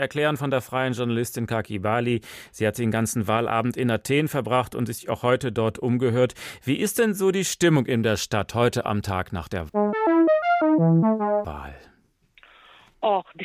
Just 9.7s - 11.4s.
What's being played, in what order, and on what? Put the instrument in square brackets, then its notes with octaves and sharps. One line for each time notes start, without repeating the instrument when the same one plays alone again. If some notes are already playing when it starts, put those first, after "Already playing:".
[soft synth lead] G#3
A4
E4
D#5
F5
D#4
E3
A3
G#3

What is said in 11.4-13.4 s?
Wahl? Och, die